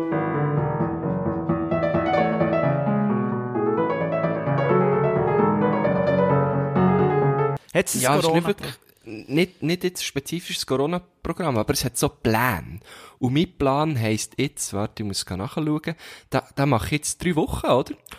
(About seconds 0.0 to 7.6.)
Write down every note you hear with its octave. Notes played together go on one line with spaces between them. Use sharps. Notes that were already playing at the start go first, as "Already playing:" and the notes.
Already playing: E3 B4
G#1
D3
E1
E2
F#1
E2
E2
E2 E5
D5
E2 E5
F#5
D5
A3 C#5
C#5
E2 D5
E5
C#3 D5
G#3
B2
B2
A2 G#4
A4
A1 B4
C#5
A1 D5
E5
A1 D5
C#5
C#3 D5
C#5
B4
F#3 A4
G#4
D2 A4
E5
E1 F#4
G#4
G#2 A4
G#1 B4
C#5
F#1 D5
D5
F#1 D5
B4
C#3 A4
C#3
F#2 F#4
G#4
D3 F#4
G#4
C#3 G#4
A4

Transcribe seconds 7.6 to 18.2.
es ein Ja, ist nicht nicht, nicht jetzt spezifisches Corona-Programm, aber es hat so Pläne. Und mein Plan heisst jetzt, warte, ich muss nachschauen, da, da mache ich jetzt drei Wochen, oder?